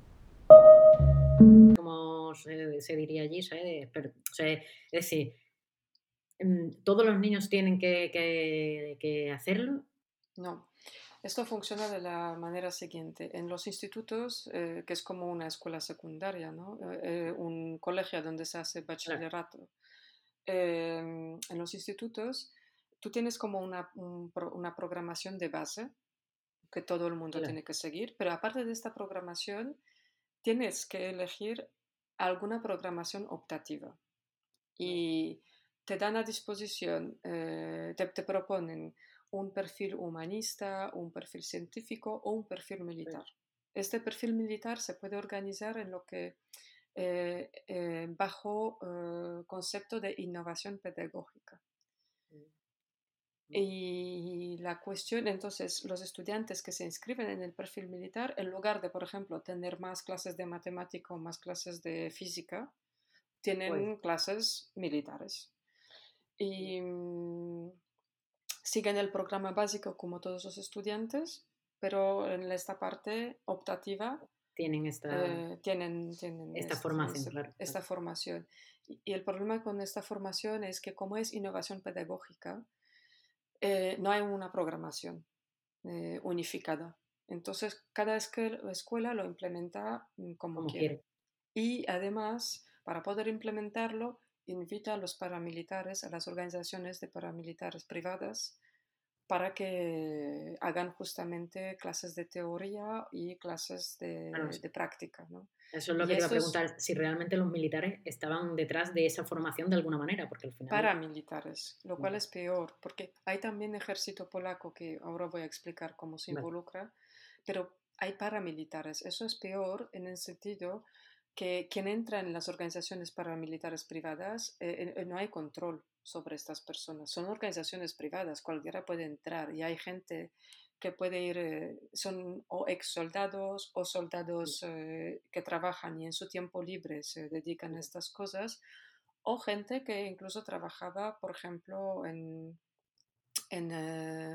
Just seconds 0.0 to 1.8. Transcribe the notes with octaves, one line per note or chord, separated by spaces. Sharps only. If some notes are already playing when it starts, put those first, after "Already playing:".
D#5
C#2
A3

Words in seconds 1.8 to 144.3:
cómo se, diría allí, ¿sabes? Pero, es decir, mm, ¿todos los niños tienen que, que hacerlo? No. Esto funciona de la manera siguiente. En los institutos, eh, que es como una escuela secundaria, ¿no? Eh, eh, un colegio donde se hace bachillerato, em, en los institutos tú tienes como una, una, programación de base que todo el mundo tiene que seguir, pero aparte de esta programación, tienes que elegir alguna programación optativa. Y te dan a disposición, te, te proponen un perfil humanista, un perfil científico o un perfil militar. Este perfil militar se puede organizar en lo que eh, eh, bajo eh, concepto de innovación pedagógica. Y la cuestión, entonces, los estudiantes que se inscriben en el perfil militar, en lugar de, por ejemplo, tener más clases de matemática o más clases de física, tienen clases militares. Y mm, siguen el programa básico como todos los estudiantes, pero en esta parte optativa tienen esta, eh, tienen, esta, formación. Esta formación. Y, el problema con esta formación es que como es innovación pedagógica, eh, no hay una programación eh, unificada. Entonces, cada escuela lo implementa mm, como, quiere. Y además, para poder implementarlo, invita a los paramilitares, a las organizaciones de paramilitares privadas, para que hagan justamente clases de teoría y clases de, de práctica. ¿no? Eso es lo que iba a preguntar, si realmente los militares estaban detrás de esa formación de alguna manera, porque al final... Paramilitares, lo cual es peor, porque hay también ejército polaco que ahora voy a explicar cómo se involucra, pero hay paramilitares, eso es peor en el sentido que quien entra en las organizaciones paramilitares privadas eh, eh, no hay control sobre estas personas. Son organizaciones privadas, cualquiera puede entrar y hay gente que puede ir, eh, son o ex soldados o soldados que trabajan y en su tiempo libre se dedican a estas cosas, o gente que incluso trabajaba, por ejemplo, en, en,